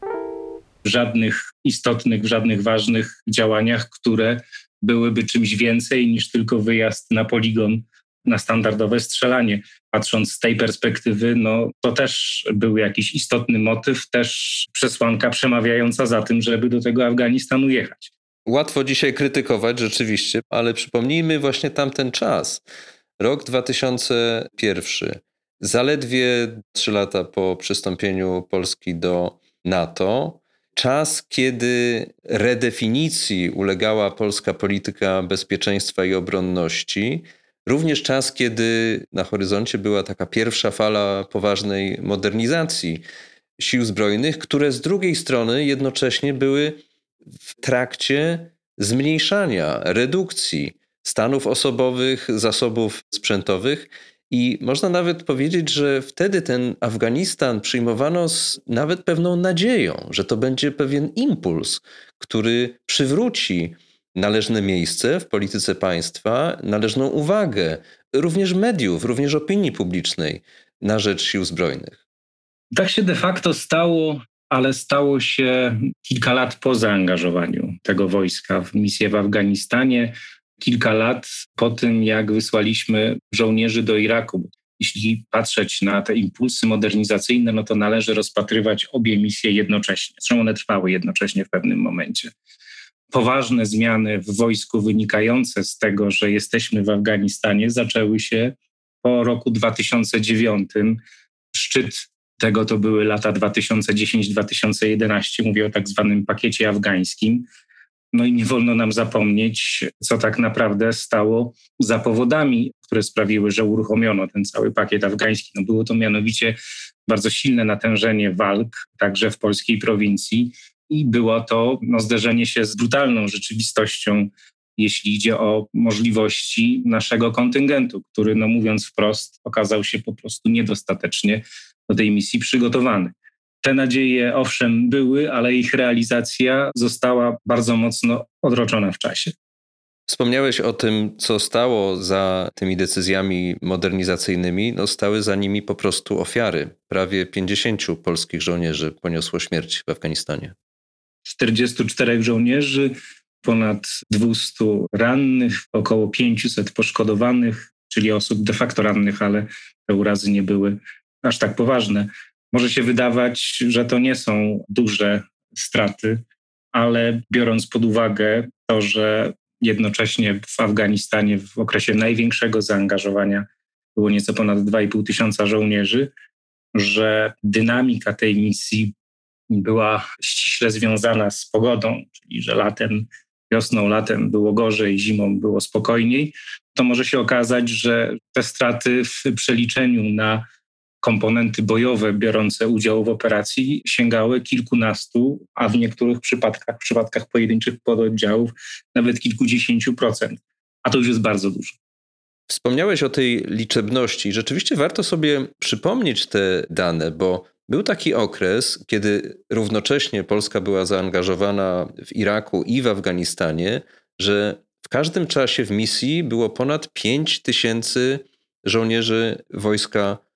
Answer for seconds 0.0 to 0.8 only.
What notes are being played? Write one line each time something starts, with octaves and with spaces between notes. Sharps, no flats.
E4 G4 A4 A#4